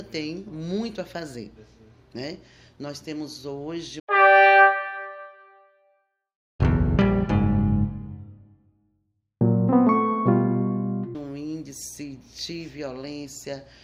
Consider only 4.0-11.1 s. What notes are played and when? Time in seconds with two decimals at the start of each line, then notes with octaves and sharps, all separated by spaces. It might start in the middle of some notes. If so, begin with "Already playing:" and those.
4.10 G4 D5
6.60 F#1 B1 E2
6.99 A#1 G3
7.29 F#1 G#2
9.41 A#2 F#3
9.69 B3 C4
9.87 A3 C#6
10.26 B2 G3 F4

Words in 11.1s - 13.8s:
um índice de violência